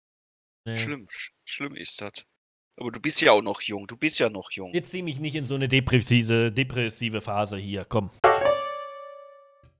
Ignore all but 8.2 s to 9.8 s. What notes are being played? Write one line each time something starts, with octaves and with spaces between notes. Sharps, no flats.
F#4 G4 A4 C#5 D#5 F5
C#5 D5